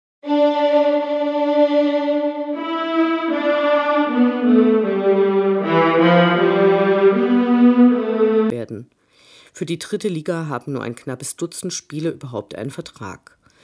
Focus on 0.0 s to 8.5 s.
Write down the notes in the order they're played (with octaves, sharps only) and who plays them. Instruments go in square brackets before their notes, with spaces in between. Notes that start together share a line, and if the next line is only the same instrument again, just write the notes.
[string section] D4
D4
E4
D4
B3
A3
G3
E3
F3
G3
B3
A3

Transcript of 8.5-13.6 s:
werden. Für die dritte Liga haben nur ein knappes Dutzend Spiele überhaupt einen Vertrag.